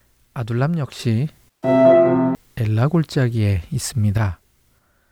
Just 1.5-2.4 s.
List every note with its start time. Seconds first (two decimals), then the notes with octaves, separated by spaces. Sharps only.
1.64 C3 E5
1.85 F3
2.05 C3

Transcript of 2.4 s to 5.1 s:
엘라 골짜기에 있습니다.